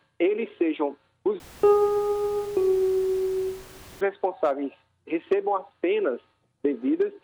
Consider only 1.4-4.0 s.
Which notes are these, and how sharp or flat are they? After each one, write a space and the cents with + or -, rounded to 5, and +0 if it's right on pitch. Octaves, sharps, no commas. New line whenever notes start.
G#4 -15
F#4 +35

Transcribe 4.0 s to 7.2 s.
responsáveis, recebam as penas devidas